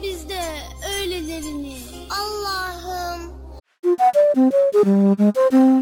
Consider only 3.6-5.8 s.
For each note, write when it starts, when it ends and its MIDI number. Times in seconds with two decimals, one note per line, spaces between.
3.84 3.93 65
3.99 4.09 78
4.14 4.32 74
4.35 4.51 60
4.52 4.69 73
4.73 4.83 68
4.85 5.13 55
5.18 5.29 56
5.35 5.48 72
5.52 5.79 60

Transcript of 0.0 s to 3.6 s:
biz de öylelerini. Allah'ım